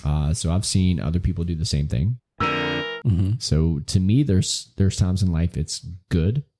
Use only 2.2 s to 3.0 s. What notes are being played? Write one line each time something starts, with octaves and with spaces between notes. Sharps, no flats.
F2 D3 E3 A#4 E6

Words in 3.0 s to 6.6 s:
Mm-hmm. So to me, there's there's times in life it's good